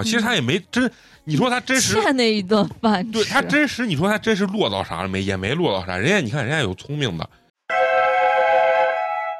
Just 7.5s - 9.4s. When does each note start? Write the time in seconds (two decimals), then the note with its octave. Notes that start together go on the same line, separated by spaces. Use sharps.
7.70 C5 E5 F#5 G#5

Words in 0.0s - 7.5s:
其实他也没真，你说他真实。欠那一顿饭。对她真实，你说他真实落到啥了没？也没落到啥。人家你看，人家有聪明的，